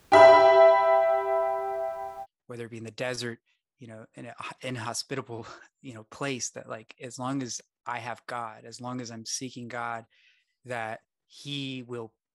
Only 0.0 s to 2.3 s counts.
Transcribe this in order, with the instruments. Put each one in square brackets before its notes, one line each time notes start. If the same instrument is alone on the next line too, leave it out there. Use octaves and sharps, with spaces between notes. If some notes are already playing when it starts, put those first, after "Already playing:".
[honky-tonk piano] G4 E5 B5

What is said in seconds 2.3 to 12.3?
whether it be in the desert, you know, in an inhospitable, you know, place that like as long as I have God, as long as I'm seeking God, that He will